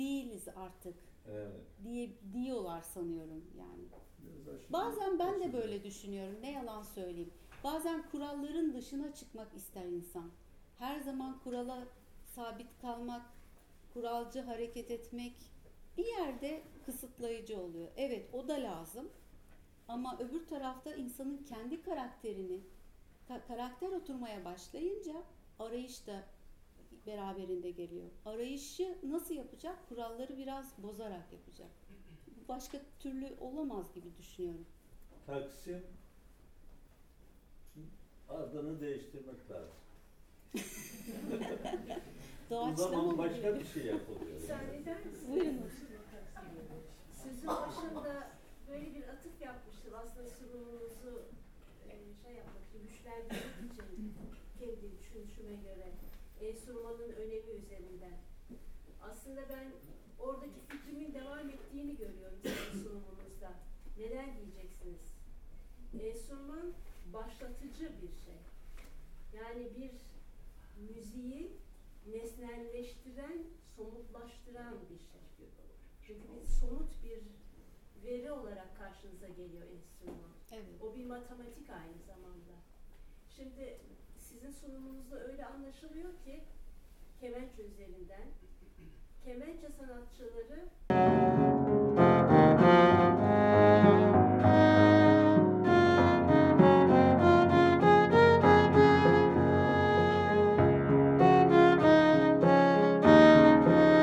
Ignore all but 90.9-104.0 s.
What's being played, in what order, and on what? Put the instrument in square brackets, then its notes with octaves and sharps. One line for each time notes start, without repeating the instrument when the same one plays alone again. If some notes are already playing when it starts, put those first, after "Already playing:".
Already playing: [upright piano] F1 C#3 G#3 [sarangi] F#3
[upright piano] D#2
C#3
G#3
[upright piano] F1 [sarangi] F3
[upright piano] D#2 [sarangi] D#3
[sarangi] F3 [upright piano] F#3
[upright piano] G#1
[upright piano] G#1 [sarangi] G#3
[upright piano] G#2
F#3
G#1
[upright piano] G#1 [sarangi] D#4
[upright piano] G#2
C#3
F#3
[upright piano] F#1 [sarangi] F4
[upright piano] F2
[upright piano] C#3 [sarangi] D#4
[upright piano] F#3 [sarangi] C#4
[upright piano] F#1 [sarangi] C4
[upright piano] F2 [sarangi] F4
[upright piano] C#3 [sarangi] F4
[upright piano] F3 [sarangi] G#4
[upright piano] F#1 [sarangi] A#4
[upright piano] F2 [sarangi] G#4
[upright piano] C#3 [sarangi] G#4
[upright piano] F3
[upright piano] F#1 [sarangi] G#4
[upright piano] F2
F3
G#3
C#2
C#3
[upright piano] F3 [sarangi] F#4
[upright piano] G#3 [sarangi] F4
[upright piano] C#2 [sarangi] D#4
[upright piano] C#3
[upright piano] F3 [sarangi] C#4
[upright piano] G#3
[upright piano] D#2 [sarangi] D#4
[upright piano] C#3
[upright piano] F3 [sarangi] D#4